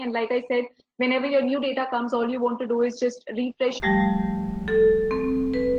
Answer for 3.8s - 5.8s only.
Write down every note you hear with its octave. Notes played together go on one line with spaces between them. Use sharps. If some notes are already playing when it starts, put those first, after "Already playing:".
F3 G3 A3 G4
A4
C4
B4